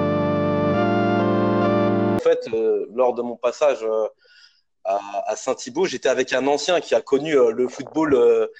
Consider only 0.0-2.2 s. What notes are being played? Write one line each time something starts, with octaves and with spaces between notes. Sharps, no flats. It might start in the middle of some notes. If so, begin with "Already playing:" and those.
Already playing: G2 D3 F3 A3 D4 D5
A2 G3 D4 F4 F5
C5
F5
D5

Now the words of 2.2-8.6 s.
fait euh, lors de mon passage à, Saint-Thibault j'étais avec un ancien qui a connu le football